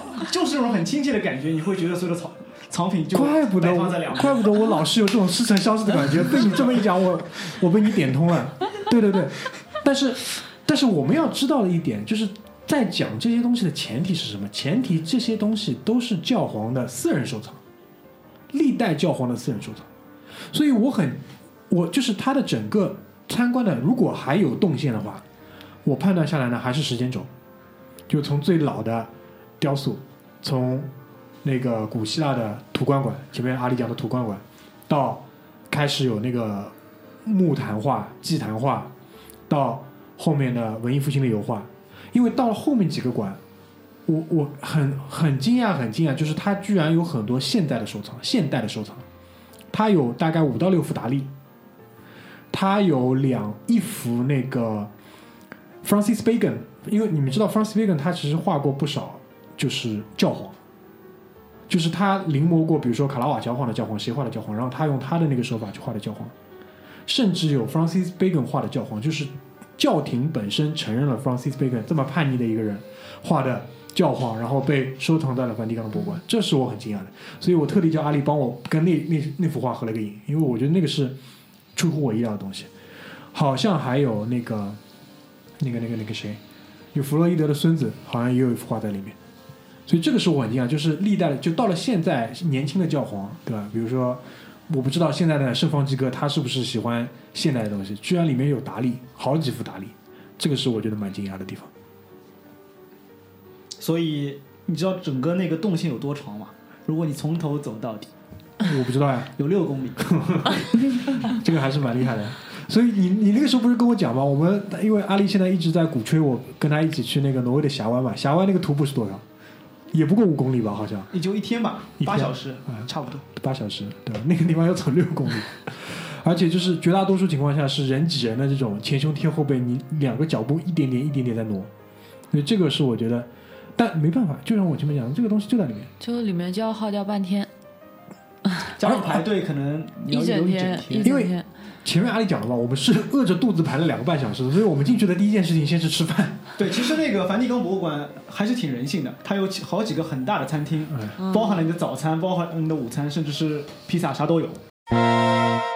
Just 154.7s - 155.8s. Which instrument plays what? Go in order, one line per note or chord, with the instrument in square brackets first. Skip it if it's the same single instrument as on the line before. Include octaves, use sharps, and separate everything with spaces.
[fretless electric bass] A#2 [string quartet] A#4 [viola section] C5 E5 F5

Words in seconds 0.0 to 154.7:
就是那种很亲切的感觉，你会觉得所有的藏藏品就怪不得我，怪不得我老是有这种似曾相识的感觉。被你这么一讲，我我被你点通了。对对对，但是但是我们要知道的一点，就是在讲这些东西的前提是什么？前提这些东西都是教皇的私人收藏，历代教皇的私人收藏。所以我很，我就是他的整个参观的，如果还有动线的话，我判断下来呢，还是时间轴，就从最老的雕塑，从那个古希腊的图观馆，前面阿里讲的图观馆，到开始有那个木坛画、祭坛画，到后面的文艺复兴的油画，因为到了后面几个馆，我我很很惊讶，很惊讶，就是它居然有很多现代的收藏，现代的收藏，它有大概五到六幅达利，它有两一幅那个 Francis Bacon，因为你们知道 Francis Bacon 他其实画过不少 就是教皇。就是他临摹过，比如说卡拉瓦乔画的教皇，谁画的教皇，然后他用他的那个手法去画的教皇，甚至有 Francis Bacon 画的教皇，就是 教廷本身承认了 Francis Bacon 这么叛逆的一个人 画的教皇，然后被收藏在了梵蒂冈博物馆，这是我很惊讶的，所以我特地叫阿丽帮我跟那那那幅画合了个影，因为我觉得那个是出乎我意料的东西，好像还有那个那个那个那个谁，有弗洛伊德的孙子，好像也有一幅画在里面。所以这个是我很惊讶，就是历代的，就到了现在年轻的教皇，对吧？比如说，我不知道现在的圣方济各他是不是喜欢现代的东西，居然里面有达利，好几幅达利，这个是我觉得蛮惊讶的地方。所以你知道整个那个动线有多长吗？如果你从头走到底，我不知道呀， 有六公里。这个还是蛮厉害的。所以你你那个时候不是跟我讲吗？我们因为阿丽现在一直在鼓吹我跟他一起去那个挪威的峡湾嘛，峡湾那个徒步是多少？也不过五公里吧，好像也就一天吧，八小时，嗯差不多。八小时，对？那个地方要走六公里，而且就是绝大多数情况下是人挤人的这种前胸贴后背，你两个脚步一点点一点点在挪，所以这个是我觉得，但没办法，就像我前面讲的，这个东西就在里面。就里面就要耗掉半天，加上排队，可能一整有一天，整天。前面阿里讲了嘛，我们是饿着肚子排了两个半小时，所以我们进去的第一件事情先是吃饭。对，其实那个梵蒂冈博物馆还是挺人性的，它有几好几个很大的餐厅，嗯包含了你的早餐，包含了你的午餐，甚至是披萨，啥都有。